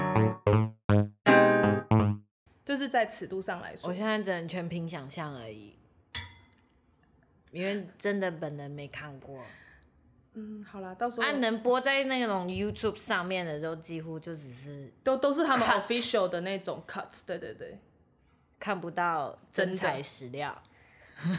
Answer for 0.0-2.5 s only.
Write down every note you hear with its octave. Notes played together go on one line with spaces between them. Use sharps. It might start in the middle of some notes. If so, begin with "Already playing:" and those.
Already playing: F#2 D3 F#3
A2
G#2
A2
G#2
B2 G#3 C4 D#4 G4
G#2
A2
G#2